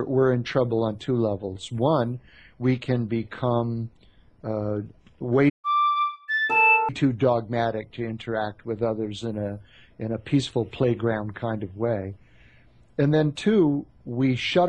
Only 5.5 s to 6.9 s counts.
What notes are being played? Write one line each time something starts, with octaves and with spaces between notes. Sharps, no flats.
D6
A6
A4 A#4 E7